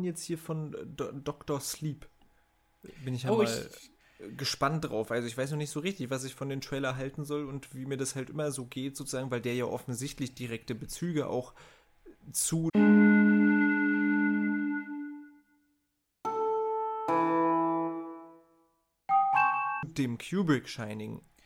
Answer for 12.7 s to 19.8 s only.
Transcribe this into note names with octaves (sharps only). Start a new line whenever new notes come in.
G#3 D4
A4
E3
G5 D#6
G#5 A5 C6 C#6 G6 E7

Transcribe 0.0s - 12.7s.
jetzt hier von äh, Do Dr. Sleep? Bin ich ja Oh, mal ich- gespannt drauf. Also ich weiß noch nicht so richtig, was ich von den Trailer halten soll und wie mir das halt immer so geht, sozusagen, weil der ja offensichtlich direkte Bezüge auch zu